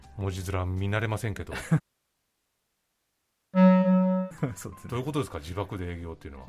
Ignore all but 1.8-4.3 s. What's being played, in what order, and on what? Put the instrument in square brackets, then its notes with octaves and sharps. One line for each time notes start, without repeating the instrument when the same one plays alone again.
[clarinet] F#3
F#3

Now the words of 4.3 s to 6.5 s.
そうですね。どういうことですか、自爆で営業っていうのは。